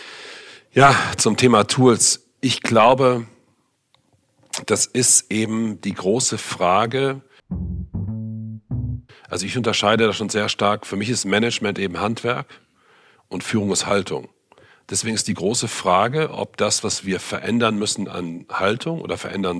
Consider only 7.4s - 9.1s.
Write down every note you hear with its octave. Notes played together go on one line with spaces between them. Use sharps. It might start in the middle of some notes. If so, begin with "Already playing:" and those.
C2 F2 F3 F#3
A1 G2 F3 A3
A2 A3
C#2 G#2 B2 B3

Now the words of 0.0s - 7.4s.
Ja, zum Thema Tools. Ich glaube, das ist eben die große Frage.